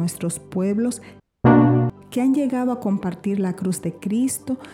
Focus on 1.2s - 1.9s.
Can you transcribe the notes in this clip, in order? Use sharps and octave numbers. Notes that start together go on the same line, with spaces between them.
B2 A#3 D4 F#4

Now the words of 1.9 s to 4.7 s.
que han llegado a compartir la cruz de Cristo